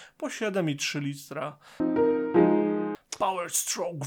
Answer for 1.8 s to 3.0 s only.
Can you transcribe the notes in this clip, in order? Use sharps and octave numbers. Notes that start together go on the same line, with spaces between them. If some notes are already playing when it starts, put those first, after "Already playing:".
Already playing: F3 C4 D#4
A#4
F3 G#3 D#4